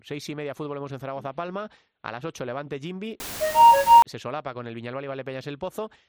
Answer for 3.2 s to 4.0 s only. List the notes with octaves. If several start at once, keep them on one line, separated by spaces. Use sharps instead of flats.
D#5
A#5
C#5
A#5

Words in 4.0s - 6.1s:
Se solapa con el Viñalbal y Valdepeñas el Pozo.